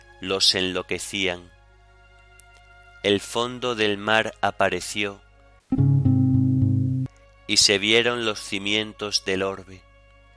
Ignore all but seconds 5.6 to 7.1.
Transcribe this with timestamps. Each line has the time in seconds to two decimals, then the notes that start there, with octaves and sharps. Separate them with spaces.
5.72 C4
5.78 G#2 C#3 C#4
6.05 G#2 C3 C4
6.34 G#2
6.61 G#2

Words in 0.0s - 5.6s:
los enloquecían. El fondo del mar apareció,